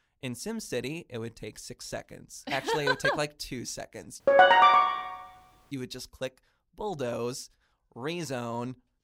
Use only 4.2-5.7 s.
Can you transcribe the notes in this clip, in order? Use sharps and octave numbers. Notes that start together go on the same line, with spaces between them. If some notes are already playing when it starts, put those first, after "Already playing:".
C#5
F#5
A#5
D6
C#6